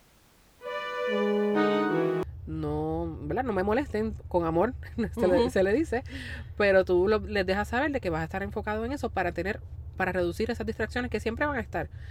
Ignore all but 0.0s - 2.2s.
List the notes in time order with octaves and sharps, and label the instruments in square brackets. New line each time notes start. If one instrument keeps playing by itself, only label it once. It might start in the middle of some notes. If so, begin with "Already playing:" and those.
[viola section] B4 D5
[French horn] G#3
[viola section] D3 D#4 F#5
D#3 E3 F#4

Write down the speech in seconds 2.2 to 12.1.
No, ¿verdad? No me molesten, con amor se, le, dice, pero tú les dejas saber de que vas a estar enfocado en eso para tener para reducir esas distracciones que siempre van a estar.